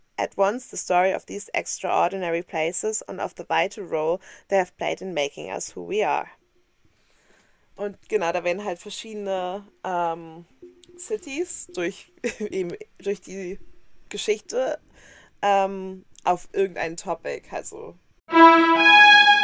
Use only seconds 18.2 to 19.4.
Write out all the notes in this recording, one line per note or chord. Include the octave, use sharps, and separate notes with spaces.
E4
G#5